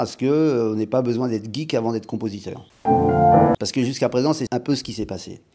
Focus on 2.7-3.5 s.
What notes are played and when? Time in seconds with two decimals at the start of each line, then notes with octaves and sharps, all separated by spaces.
2.85 F2 D3 A3 G5
3.09 F5
3.32 E3 A#3 D5